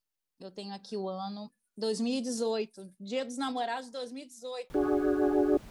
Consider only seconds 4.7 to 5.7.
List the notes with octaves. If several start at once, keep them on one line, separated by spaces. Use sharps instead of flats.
D4 F#4 G#4